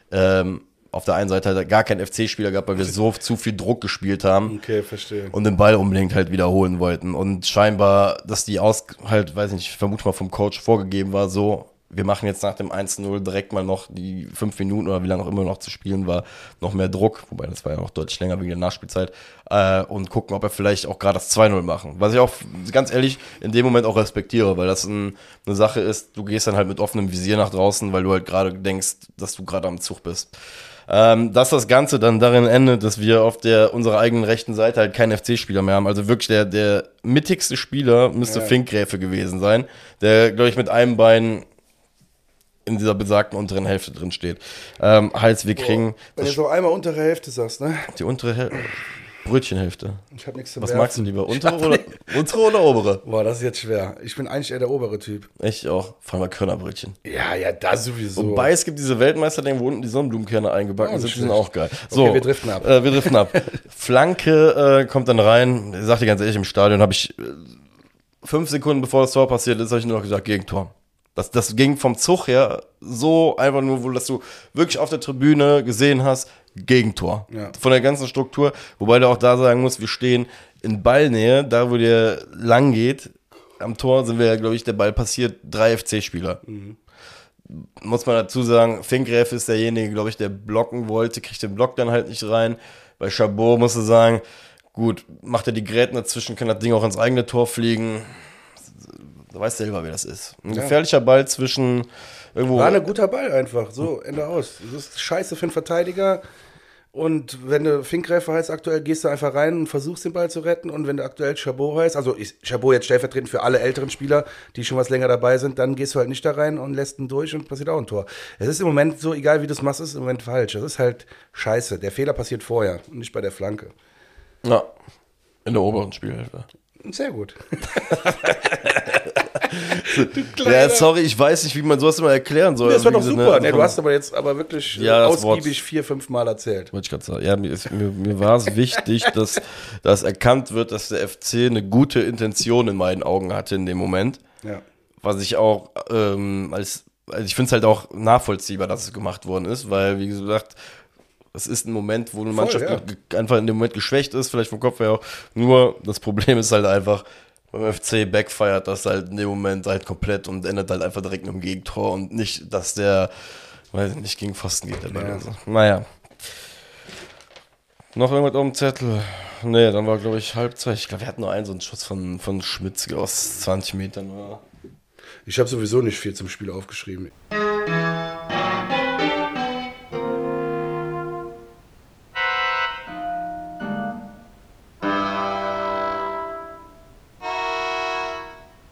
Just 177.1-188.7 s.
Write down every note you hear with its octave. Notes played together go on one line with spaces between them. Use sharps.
G#3
E3
A2 F#3
C4 B4
D4 G4 A4
B3
D#3 A#3 C4 F4 A#4
B4 C5 E5 F#5 A#5 B5
F3 D#4 F#6
D3 G3 G#3 A#3 F#6
G2 E4
E4 F#4 A#4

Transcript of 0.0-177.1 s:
ähm, auf der einen Seite halt gar keinen FC-Spieler gehabt, weil wir so zu viel Druck gespielt haben okay, verstehe. und den Ball unbedingt halt wiederholen wollten. Und scheinbar, dass die aus, halt, weiß nicht, ich vermute mal vom Coach vorgegeben war, so, wir machen jetzt nach dem 1-0 direkt mal noch die fünf Minuten oder wie lange auch immer noch zu spielen war, noch mehr Druck, wobei das war ja auch deutlich länger wegen der Nachspielzeit, äh, und gucken, ob er vielleicht auch gerade das 2-0 machen. Was ich auch ganz ehrlich in dem Moment auch respektiere, weil das ein, eine Sache ist, du gehst dann halt mit offenem Visier nach draußen, weil du halt gerade denkst, dass du gerade am Zug bist. Ähm, dass das Ganze dann darin endet, dass wir auf der unserer eigenen rechten Seite halt keinen FC-Spieler mehr haben. Also wirklich der, der mittigste Spieler müsste Ja. Finkgräfe gewesen sein, der, glaube ich, mit einem Bein in dieser besagten unteren Hälfte drin steht. Ähm, heißt, wir kriegen Wenn du so einmal untere Hälfte sagst, ne? die untere Häl Brötchenhälfte. Ich habe nichts zu Was werfen. magst du lieber? Untere oder, untere oder obere? Boah, das ist jetzt schwer. Ich bin eigentlich eher der obere Typ. Ich auch. Vor allem Körnerbrötchen. Ja, ja, da sowieso. Wobei es gibt diese Weltmeister-Dinge, wo unten die Sonnenblumenkerne eingebacken Oh, sind, die sind auch geil. So, Okay, wir driften ab. Äh, wir driften ab. Flanke äh, kommt dann rein. Ich sag dir ganz ehrlich, im Stadion habe ich äh, fünf Sekunden bevor das Tor passiert ist, habe ich nur noch gesagt, Gegentor. Das, das ging vom Zug her so einfach nur, wo dass du wirklich auf der Tribüne gesehen hast, Gegentor. Ja. Von der ganzen Struktur. Wobei du auch da sagen musst, wir stehen in Ballnähe, da wo der lang geht. Am Tor sind wir ja, glaube ich, der Ball passiert, drei FC-Spieler. Muss man dazu sagen, Finkgräf ist derjenige, glaube ich, der blocken wollte, kriegt den Block dann halt nicht rein. Bei Chabot musst du sagen, gut, macht er die Gräten dazwischen, kann das Ding auch ins eigene Tor fliegen. Du weißt selber, wie das ist. Ein Ja. gefährlicher Ball zwischen irgendwo. War ein guter Ball einfach. So, Ende aus. Das ist scheiße für einen Verteidiger. Und wenn du Finkgräfer heißt aktuell, gehst du einfach rein und versuchst den Ball zu retten. Und wenn du aktuell Chabot heißt, also ich, Chabot jetzt stellvertretend für alle älteren Spieler, die schon was länger dabei sind, dann gehst du halt nicht da rein und lässt ihn durch und passiert auch ein Tor. Es ist im Moment so, egal wie du es machst, ist im Moment falsch. Das ist halt scheiße. Der Fehler passiert vorher und nicht bei der Flanke. Ja. In der oberen Spielhälfte. Sehr gut. Ja, sorry, ich weiß nicht, wie man sowas immer erklären soll. Das war doch gesagt, super. ne, Nee, du hast aber jetzt aber wirklich äh, Ja, ausgiebig vier, fünf Mal erzählt. Wollte ich gerade sagen. Ja, mir, ist, mir, mir war es wichtig, dass, dass erkannt wird, dass der FC eine gute Intention in meinen Augen hatte in dem Moment. Ja. Was ich auch ähm, als, also ich finde es halt auch nachvollziehbar, dass es gemacht worden ist, weil, wie gesagt, es ist ein Moment, wo eine Mannschaft ja. einfach in dem Moment geschwächt ist, vielleicht vom Kopf her auch. Nur das Problem ist halt einfach, beim FC backfeiert das halt in dem Moment halt komplett und endet halt einfach direkt mit einem Gegentor und nicht, dass der, weiß ich nicht, gegen Pfosten geht. Der Ball Ja. so. Naja. Noch irgendwas auf dem Zettel? Nee, dann war, glaube ich, Halbzeit. Ich glaube, wir hatten nur einen so einen Schuss von, von Schmitz aus 20 Metern. Oder? Ich habe sowieso nicht viel zum Spiel aufgeschrieben.